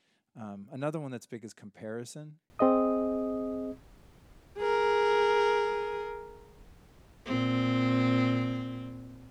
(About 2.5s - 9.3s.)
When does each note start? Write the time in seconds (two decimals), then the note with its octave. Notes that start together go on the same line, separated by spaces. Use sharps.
2.59 C4 G#4 D#5 D#6
4.58 G#4 A#4
7.26 A#2 C4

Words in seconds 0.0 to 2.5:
um, another one that's big is comparison.